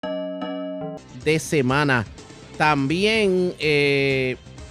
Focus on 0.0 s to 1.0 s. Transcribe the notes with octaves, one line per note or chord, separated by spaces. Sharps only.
F#3 C#4 D#5
F#3 C#4 D#5
E3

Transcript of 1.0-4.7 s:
de semana. También, eh,